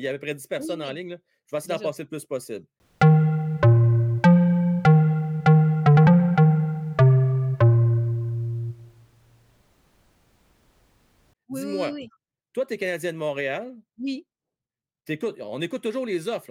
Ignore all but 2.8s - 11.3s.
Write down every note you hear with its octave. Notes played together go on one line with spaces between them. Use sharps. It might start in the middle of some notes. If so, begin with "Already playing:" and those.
D#3
A#2
F3
D#3
D#3
D3
D#3
F3
D#3
C3
A#2